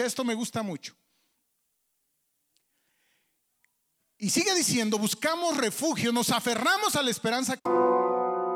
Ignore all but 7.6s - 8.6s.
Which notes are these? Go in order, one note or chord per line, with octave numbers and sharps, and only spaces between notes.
F3 F#3 B3 F4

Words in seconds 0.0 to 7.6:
esto me gusta mucho. Y sigue diciendo, buscamos refugio, nos aferramos a la esperanza